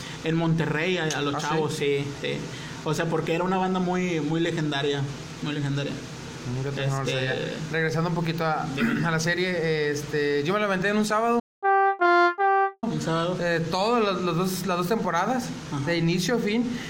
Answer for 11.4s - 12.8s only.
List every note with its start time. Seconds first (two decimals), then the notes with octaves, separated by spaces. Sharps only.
11.63 G4
12.01 F4
12.39 G4